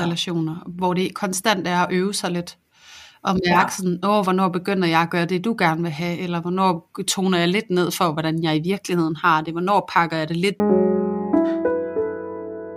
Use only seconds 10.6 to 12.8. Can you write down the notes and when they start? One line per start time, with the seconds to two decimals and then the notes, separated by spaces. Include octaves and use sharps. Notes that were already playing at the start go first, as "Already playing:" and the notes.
Already playing: G#3
10.69 F#3
11.33 E4
11.65 B4
11.96 A4